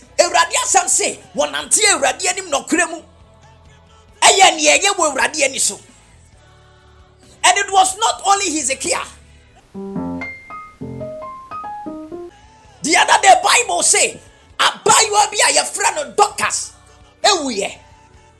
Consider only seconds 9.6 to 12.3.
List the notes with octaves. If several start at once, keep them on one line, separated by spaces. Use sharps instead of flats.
G3
F2
C7
D#6
F1
D#5
C6
D#6
G#5
D#4
F4